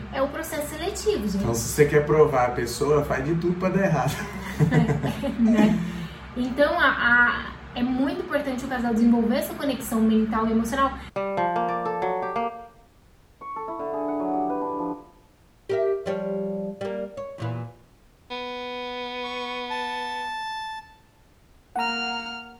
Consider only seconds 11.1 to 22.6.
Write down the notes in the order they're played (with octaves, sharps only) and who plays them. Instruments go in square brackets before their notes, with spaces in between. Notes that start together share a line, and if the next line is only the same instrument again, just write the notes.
[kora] G3
F3
A#3
D5
A4
F#3
G4
A#3
[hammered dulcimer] C#6
A4
E4
D3
G#4
F#5
F#3
G4
B4
D4
F3
[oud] G4 A#4 E5
F3 G3 C#5
G3 A#3
C#5
E2 A#2 E3
[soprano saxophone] B3
[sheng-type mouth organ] C#6
A5
[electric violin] A#3 F6 [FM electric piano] F#5 A#5